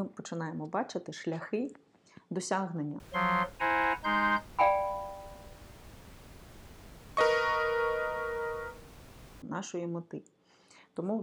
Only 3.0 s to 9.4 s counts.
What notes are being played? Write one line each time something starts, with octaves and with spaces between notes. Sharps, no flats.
F3 F#3 C6
E4 C5 F#5 G#5 A#5
G#3 D#4 C6 G6
D5 F5 G5 G#5 B5
A#4 B4 D#5 C#6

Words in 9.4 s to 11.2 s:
нашої мети. Тому